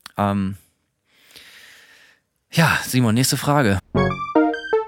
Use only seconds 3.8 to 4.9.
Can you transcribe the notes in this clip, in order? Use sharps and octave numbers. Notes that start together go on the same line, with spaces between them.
G1 F#2 C#3 C#6 G#6 C#7
D6
D#4 A#4 F5
G6
A4